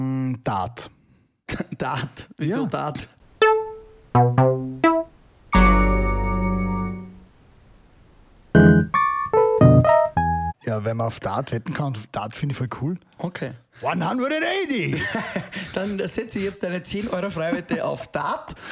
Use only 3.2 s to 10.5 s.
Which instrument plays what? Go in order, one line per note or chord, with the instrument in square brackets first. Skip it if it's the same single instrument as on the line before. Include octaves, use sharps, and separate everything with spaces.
[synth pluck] A4
B2
C3
E4
[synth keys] G1 F#3 A#5 D6 C#7
[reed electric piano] F2 D3 E3 G#3 F#6 G6
C#6 D6 A6
A4 B4
C2 F2 B2 D3 D#5
D#5 E5 A#5
E2 G#5